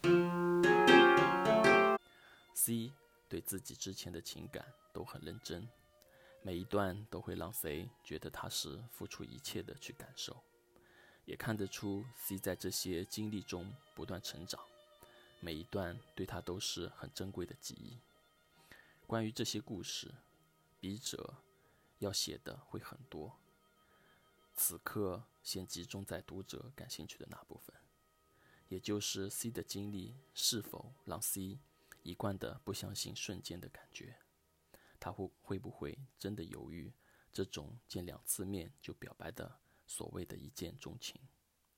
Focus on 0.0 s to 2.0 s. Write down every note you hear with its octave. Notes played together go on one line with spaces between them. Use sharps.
F3
F#3 G#4
C#4 F4 G4 C5
F#3
A3
G4 C5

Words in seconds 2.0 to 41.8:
，C 对自己之前的情感都很认真，每一段都会让 C 觉得他是付出一切的去感受，也看得出 C 在这些经历中不断成长，每一段对他都是很珍贵的记忆。关于这些故事，笔者要写的会很多，此刻先集中在读者感兴趣的那部分。也就是 C 的经历是否让 C 一贯的不相信瞬间的感觉？他会会不会真的犹豫这种见两次面就表白的所谓的一见钟情？